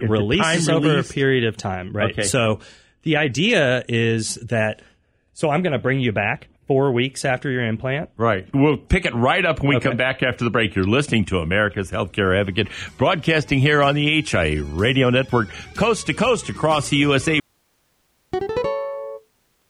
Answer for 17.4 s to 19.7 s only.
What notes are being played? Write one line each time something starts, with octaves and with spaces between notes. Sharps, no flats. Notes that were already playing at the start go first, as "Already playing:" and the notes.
F#4
G4
A4
B4
A4 C#5